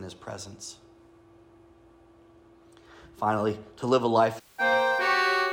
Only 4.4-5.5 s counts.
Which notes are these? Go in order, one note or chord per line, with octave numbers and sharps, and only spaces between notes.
A#3 C5 G5
F#4 G4 C#5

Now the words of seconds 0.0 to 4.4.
his presence. Finally, to live a life